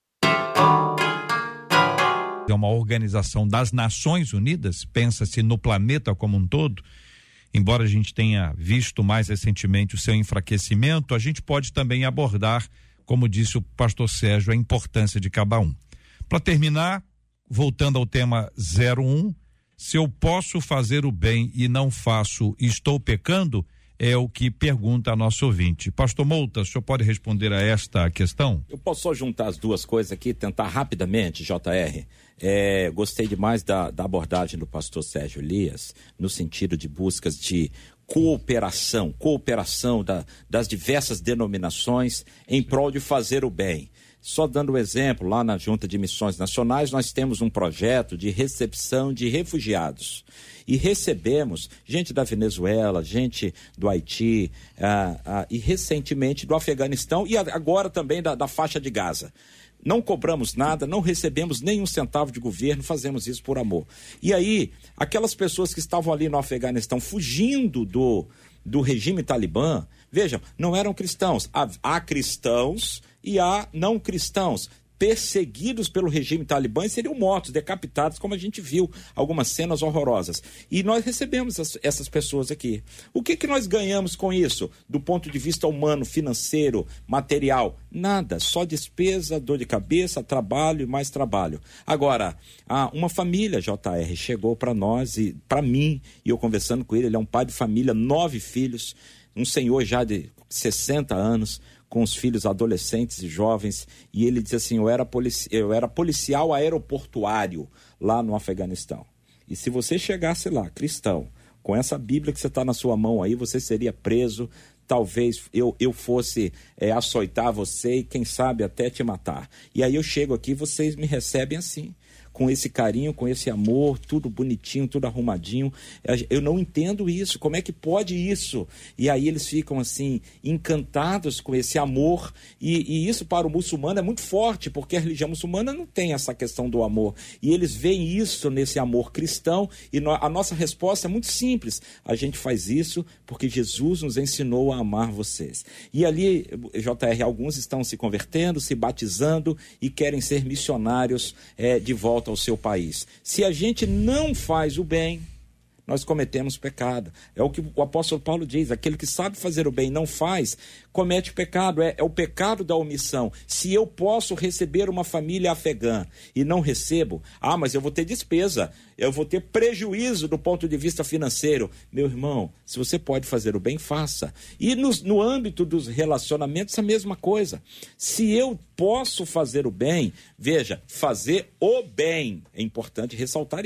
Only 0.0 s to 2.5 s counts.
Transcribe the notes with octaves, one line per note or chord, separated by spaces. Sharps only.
F4 G4 A4 C5 E5 A#5
D3 D#3 F#3 G3
F4 G#4
A#3
A2 D3 F3 A#4 B4 G#5
F#3 G#3 F4 G4 G#4